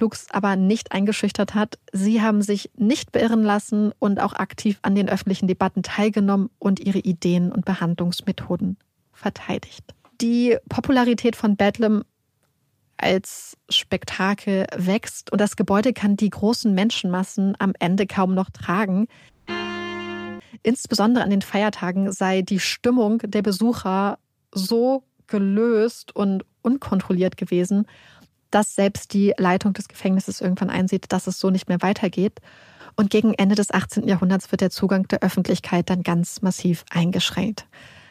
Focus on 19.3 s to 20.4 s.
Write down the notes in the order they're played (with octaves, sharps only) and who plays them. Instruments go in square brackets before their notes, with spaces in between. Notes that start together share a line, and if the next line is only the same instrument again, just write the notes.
[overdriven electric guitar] G#2 [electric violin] F4